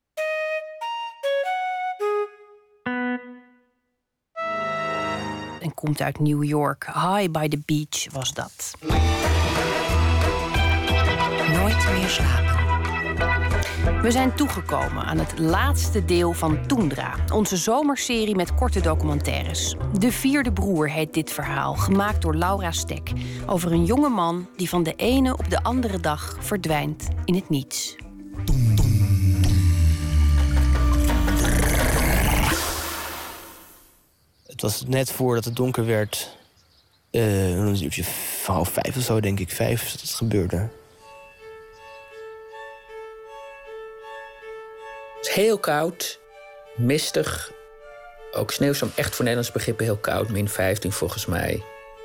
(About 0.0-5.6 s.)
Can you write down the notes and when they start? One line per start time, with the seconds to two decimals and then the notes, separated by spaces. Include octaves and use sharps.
0.17 D#5
0.81 A#5
1.23 C#5
1.45 F#5
2.00 G#4
2.86 B3
4.37 D#2 G#2 E5 A#5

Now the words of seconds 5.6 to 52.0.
en komt uit New York. High by the Beach was dat. Nooit meer slapen. We zijn toegekomen aan het laatste deel van Toendra, onze zomerserie met korte documentaires. De vierde broer heet dit verhaal, gemaakt door Laura Stek, over een jonge man die van de ene op de andere dag verdwijnt in het niets. Het was net voordat het donker werd. eh een uurtje half vijf of zo, denk ik. Vijf dat het gebeurde. Het is heel koud, mistig. Ook sneeuwstorm, echt voor Nederlands begrippen heel koud. Min 15 volgens mij.